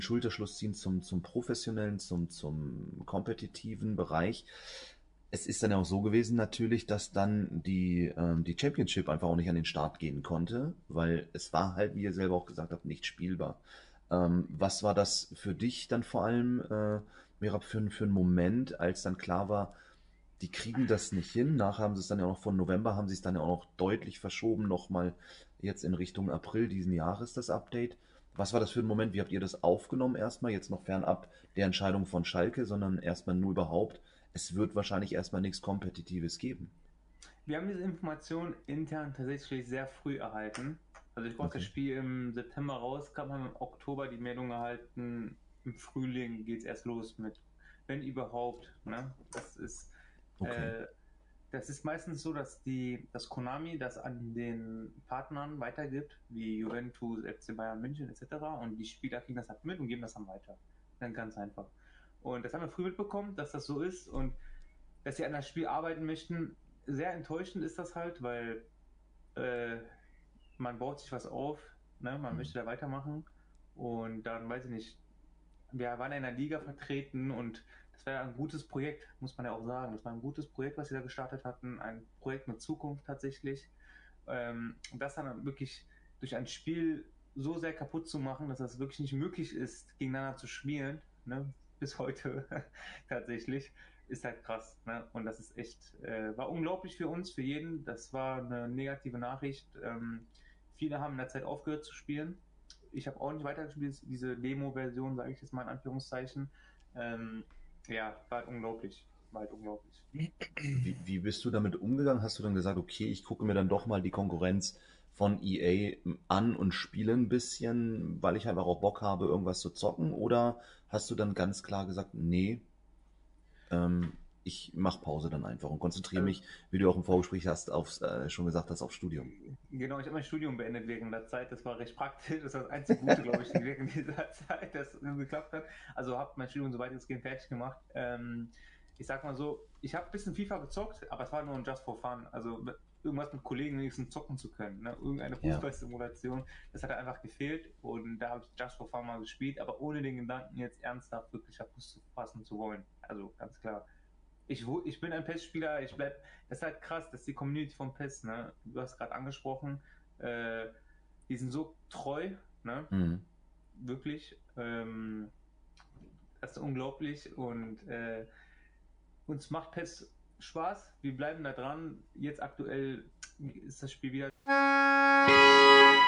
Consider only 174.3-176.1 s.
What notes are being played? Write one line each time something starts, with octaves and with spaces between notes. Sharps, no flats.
C#4 G#5
G#4 B5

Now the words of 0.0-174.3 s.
Schulterschluss ziehen zum, zum professionellen, zum, zum kompetitiven Bereich. Es ist dann ja auch so gewesen natürlich, dass dann die, ähm, die Championship einfach auch nicht an den Start gehen konnte, weil es war halt, wie ihr selber auch gesagt habt, nicht spielbar. Ähm, was war das für dich dann vor allem, äh, Merab, für, für einen Moment, als dann klar war, die kriegen das nicht hin. Nachher haben sie es dann ja auch noch von November, haben sie es dann ja auch noch deutlich verschoben, nochmal jetzt in Richtung April diesen Jahres das Update. Was war das für ein Moment? Wie habt ihr das aufgenommen erstmal? Jetzt noch fernab der Entscheidung von Schalke, sondern erstmal nur überhaupt. Es wird wahrscheinlich erstmal nichts Kompetitives geben. Wir haben diese Information intern tatsächlich sehr früh erhalten. Also ich brauche okay. das Spiel im September rauskam, haben im Oktober die Meldung erhalten, im Frühling geht es erst los mit, wenn überhaupt. Ne? Das ist okay. äh, das ist meistens so, dass die, dass Konami das an den Partnern weitergibt, wie Juventus, FC Bayern München etc. Und die Spieler kriegen das halt mit und geben das dann weiter. Dann ganz einfach. Und das haben wir früh mitbekommen, dass das so ist und dass sie an das Spiel arbeiten möchten. Sehr enttäuschend ist das halt, weil äh, man baut sich was auf, ne? man mhm. möchte da weitermachen und dann weiß ich nicht, wir waren in der Liga vertreten und das war ja ein gutes Projekt, muss man ja auch sagen. Das war ein gutes Projekt, was sie da gestartet hatten, ein Projekt mit Zukunft tatsächlich. Ähm, das dann wirklich durch ein Spiel so sehr kaputt zu machen, dass das wirklich nicht möglich ist, gegeneinander zu spielen, ne? bis heute tatsächlich, ist halt krass. Ne? Und das ist echt, äh, war unglaublich für uns, für jeden. Das war eine negative Nachricht. Ähm, viele haben in der Zeit aufgehört zu spielen. Ich habe auch nicht weitergespielt, diese Demo-Version, sage ich jetzt mal in Anführungszeichen. Ähm, ja, war halt unglaublich. War halt unglaublich. Wie, wie bist du damit umgegangen? Hast du dann gesagt, okay, ich gucke mir dann doch mal die Konkurrenz von EA an und spiele ein bisschen, weil ich einfach auch Bock habe, irgendwas zu zocken? Oder hast du dann ganz klar gesagt, nee, ähm, ich mache Pause dann einfach und konzentriere mich, wie du auch im Vorgespräch hast, aufs, äh, schon gesagt hast, aufs Studium. Genau, ich habe mein Studium beendet während der Zeit. Das war recht praktisch. Das war das einzige Gute, glaube ich, während dieser Zeit, das geklappt hat. Also habe mein Studium soweit es geht fertig gemacht. Ähm, ich sag mal so, ich habe ein bisschen FIFA gezockt, aber es war nur ein Just for Fun. Also irgendwas mit Kollegen wenigstens zocken zu können. Ne? Irgendeine Fußballsimulation. Das hat einfach gefehlt und da habe ich Just for Fun mal gespielt, aber ohne den Gedanken jetzt ernsthaft wirklich Fuß fassen zu wollen. Also ganz klar ich, ich bin ein PES-Spieler, ich bleib, das ist halt krass, dass die Community von PES, ne, du hast gerade angesprochen, äh, die sind so treu, ne, mhm. wirklich, ähm, das ist unglaublich und äh, uns macht PES Spaß, wir bleiben da dran, jetzt aktuell ist das Spiel wieder